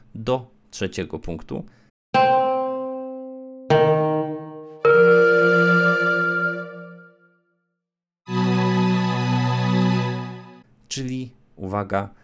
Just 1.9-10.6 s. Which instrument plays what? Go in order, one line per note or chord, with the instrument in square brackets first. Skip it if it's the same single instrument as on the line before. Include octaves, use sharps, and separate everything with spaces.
[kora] C4
D#3
[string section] F3 D5 [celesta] A#4 [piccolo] F6
[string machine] B2 F#3 G#5 A5 B5 D#6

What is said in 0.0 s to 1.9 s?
do trzeciego punktu,